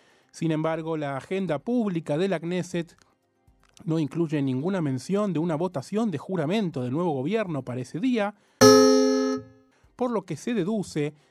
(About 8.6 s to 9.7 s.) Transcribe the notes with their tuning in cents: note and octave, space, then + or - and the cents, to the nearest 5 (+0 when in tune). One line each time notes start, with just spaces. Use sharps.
C4 +0 G#4 +40